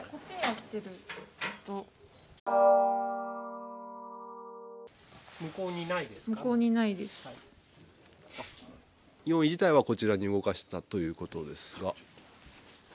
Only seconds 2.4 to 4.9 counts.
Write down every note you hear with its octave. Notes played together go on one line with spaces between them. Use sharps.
G3 A#3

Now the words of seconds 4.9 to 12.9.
向こうにないですか？向こうにないです 4位自体はこちらに動かしたということですが